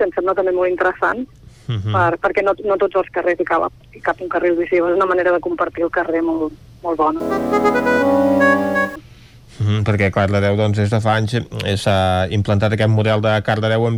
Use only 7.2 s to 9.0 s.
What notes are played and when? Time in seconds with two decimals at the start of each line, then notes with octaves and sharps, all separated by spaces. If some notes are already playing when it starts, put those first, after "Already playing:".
Already playing: E2 C#3 G#3 B3 E4
7.30 G4
7.52 G#4
7.64 G#4
7.74 B4
7.86 B4
7.97 G2 G3 C#4
8.40 C#5
8.74 C#5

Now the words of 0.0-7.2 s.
em sembla també molt interessant, Uh -huh. per, perquè no, no tots els carrers hi cap, hi cap un carril bici, és una manera de compartir el carrer molt, molt bona.